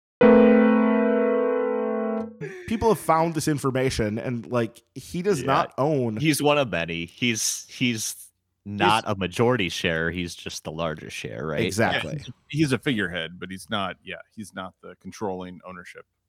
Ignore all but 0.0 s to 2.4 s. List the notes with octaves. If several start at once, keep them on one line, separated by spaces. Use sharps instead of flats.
A3 C4 A#4 B4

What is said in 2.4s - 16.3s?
People have found this information, and like he does Yeah. not own. He's one of many. He's he's not a majority share. He's just the largest share, right? Exactly. he's a figurehead, but he's not. Yeah, he's not the controlling ownership